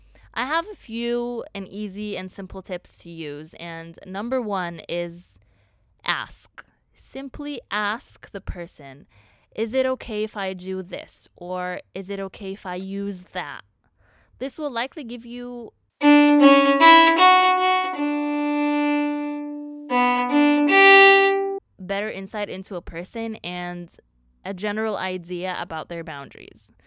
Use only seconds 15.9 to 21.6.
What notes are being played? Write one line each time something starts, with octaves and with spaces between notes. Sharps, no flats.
D4
C#4
E4
F#4
F#4
D4
B3
D4
G4